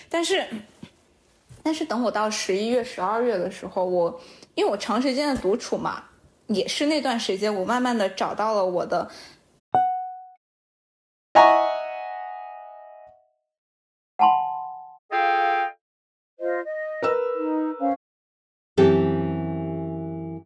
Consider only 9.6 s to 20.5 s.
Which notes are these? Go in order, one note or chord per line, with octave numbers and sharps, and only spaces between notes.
F#5
D#5 E5 F#5 G#5 A#5 C#6
F#5 G#5 A5 B5 C6
F4 G#4 A4 D#5 F5 G5
F4 C5 D#5
D#5
A#4 B4 E6
D#4
C#4 C5 F5
F#2 E3 C4 G4 A4